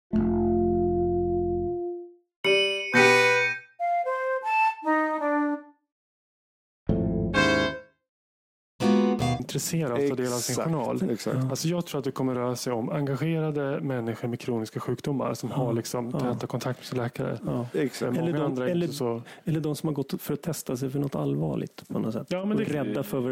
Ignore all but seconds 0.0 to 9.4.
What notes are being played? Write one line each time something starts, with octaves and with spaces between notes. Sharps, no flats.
F1 E2 A3 F4
G3 C#7 D#7 F#7
B2 G4 B4 G6 A#6 C#7 D#7
F5
C5
A5
D#4
D4
G#1 F2 A2
D#2 G#2 C#4 E4 C5
G#3 A#3 B3 D#4 F4 F#4
D#2 B2 F5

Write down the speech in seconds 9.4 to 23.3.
intresserade av att ta del av sin Exakt, journal. exakt. Alltså jag tror att det kommer röra sig om engagerade människor med kroniska sjukdomar som har liksom Ja. täta kontakt med sin läkare. Ja. Exakt. Eller de- andra eller- så... Eller de som har gått för att testa sig för något allvarligt på något sätt. Ja, men och det- rädda för vad